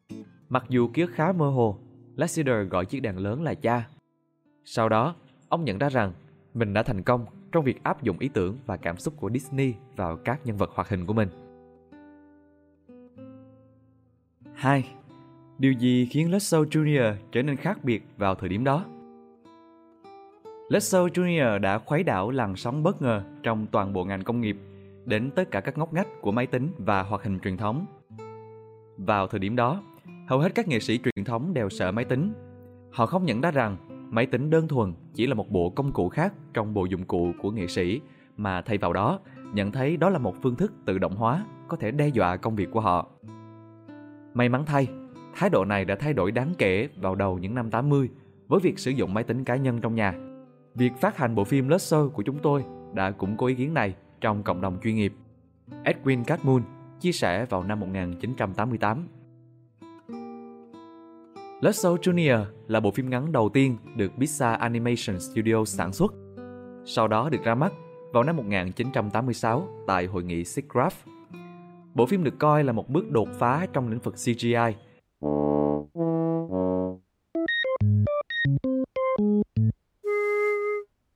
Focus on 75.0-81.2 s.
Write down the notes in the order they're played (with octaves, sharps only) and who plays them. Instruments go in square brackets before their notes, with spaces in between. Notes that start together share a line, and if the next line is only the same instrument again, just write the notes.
[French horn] D2
E3
F#2
[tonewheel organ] E4
A#6
C5
G#2
D5
A#6
C#3
C4
C5
G#3
A2
[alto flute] G#4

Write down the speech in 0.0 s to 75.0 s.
Mặc dù ký ức khá mơ hồ, Lassiter gọi chiếc đèn lớn là cha. Sau đó, ông nhận ra rằng mình đã thành công trong việc áp dụng ý tưởng và cảm xúc của Disney vào các nhân vật hoạt hình của mình. 2. Điều gì khiến Lasso Junior trở nên khác biệt vào thời điểm đó? Lotso Junior đã khuấy đảo làn sóng bất ngờ trong toàn bộ ngành công nghiệp đến tất cả các ngóc ngách của máy tính và hoạt hình truyền thống. Vào thời điểm đó, hầu hết các nghệ sĩ truyền thống đều sợ máy tính. Họ không nhận ra rằng máy tính đơn thuần chỉ là một bộ công cụ khác trong bộ dụng cụ của nghệ sĩ mà thay vào đó nhận thấy đó là một phương thức tự động hóa có thể đe dọa công việc của họ. May mắn thay, thái độ này đã thay đổi đáng kể vào đầu những năm 80 với việc sử dụng máy tính cá nhân trong nhà. Việc phát hành bộ phim Lesser của chúng tôi đã cũng có ý kiến này trong cộng đồng chuyên nghiệp. Edwin Catmull chia sẻ vào năm 1988. Lesser Junior là bộ phim ngắn đầu tiên được Pixar Animation Studios sản xuất. Sau đó được ra mắt vào năm 1986 tại hội nghị SIGGRAPH. Bộ phim được coi là một bước đột phá trong lĩnh vực CGI,